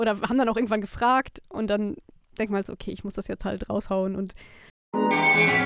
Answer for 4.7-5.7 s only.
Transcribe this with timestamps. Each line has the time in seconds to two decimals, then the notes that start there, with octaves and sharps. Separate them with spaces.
4.94 G#3 B3 D4 A#5
5.11 E2 G4 C#7
5.34 E3 C4 G#4
5.47 A1 F2 C#4 F#5 B6